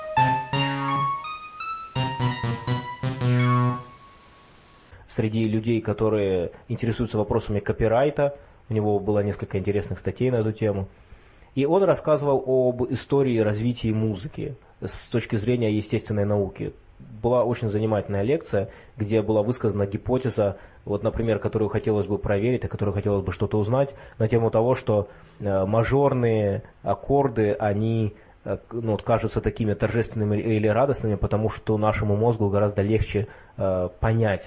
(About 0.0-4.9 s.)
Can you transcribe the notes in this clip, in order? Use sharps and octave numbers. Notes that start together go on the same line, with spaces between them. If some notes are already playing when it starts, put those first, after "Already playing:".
Already playing: D#5
C3 A5
C#3 A#5
C#6
D#6
E6
C3 A#5
B2 B5
A#5
A#2
B2 B5
C3
B2
C#6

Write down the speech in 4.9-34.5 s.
среди людей, которые интересуются вопросами копирайта. У него было несколько интересных статей на эту тему. И он рассказывал об истории развития музыки с точки зрения естественной науки. Была очень занимательная лекция, где была высказана гипотеза, вот, например, которую хотелось бы проверить, о которой хотелось бы что-то узнать, на тему того, что э, мажорные аккорды, они э, ну, вот, кажутся такими торжественными или радостными, потому что нашему мозгу гораздо легче понять,